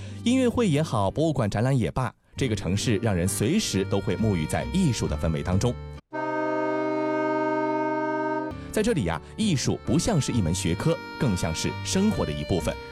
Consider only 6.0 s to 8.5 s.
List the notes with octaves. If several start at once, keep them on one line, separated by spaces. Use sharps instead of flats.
C3 D#4